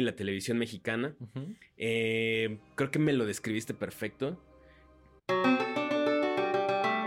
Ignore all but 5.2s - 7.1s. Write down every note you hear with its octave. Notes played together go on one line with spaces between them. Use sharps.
F#3
C4
A4
D4
D4
A4
F#4
G3
G3
G3
A3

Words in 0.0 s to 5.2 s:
la televisión mexicana. Eh, creo que me lo describiste perfecto.